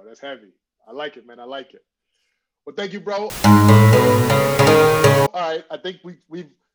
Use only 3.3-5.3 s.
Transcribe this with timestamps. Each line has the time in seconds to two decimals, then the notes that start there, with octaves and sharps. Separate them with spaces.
3.44 G#2
3.68 A2
3.93 B2
4.30 C#3
4.59 C#3
4.67 D#3
5.04 C#3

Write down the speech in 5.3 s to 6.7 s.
All right, I think we we've